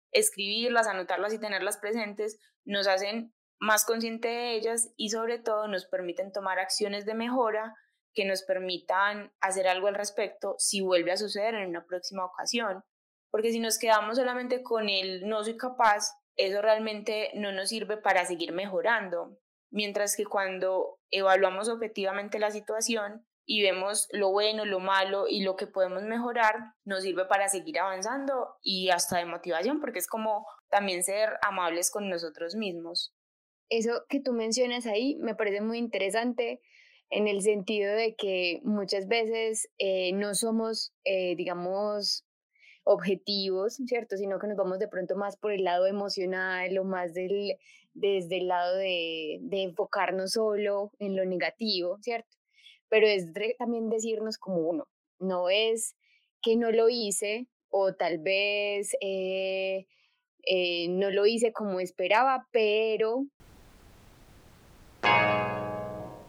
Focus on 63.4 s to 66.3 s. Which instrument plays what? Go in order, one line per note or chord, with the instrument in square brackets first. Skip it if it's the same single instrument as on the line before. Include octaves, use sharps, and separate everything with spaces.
[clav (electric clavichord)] B1 G#2 G#4 C#5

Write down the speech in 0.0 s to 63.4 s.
Escribirlas, anotarlas y tenerlas presentes nos hacen más conscientes de ellas y sobre todo nos permiten tomar acciones de mejora que nos permitan hacer algo al respecto si vuelve a suceder en una próxima ocasión. Porque si nos quedamos solamente con el no soy capaz, eso realmente no nos sirve para seguir mejorando. Mientras que cuando evaluamos objetivamente la situación y vemos lo bueno, lo malo y lo que podemos mejorar, nos sirve para seguir avanzando y hasta de motivación, porque es como también ser amables con nosotros mismos. Eso que tú mencionas ahí me parece muy interesante en el sentido de que muchas veces eh, no somos, eh, digamos, objetivos, ¿cierto? Sino que nos vamos de pronto más por el lado emocional o más del, desde el lado de, de enfocarnos solo en lo negativo, ¿cierto? Pero es también decirnos como uno, no es que no lo hice o tal vez eh, eh, no lo hice como esperaba, pero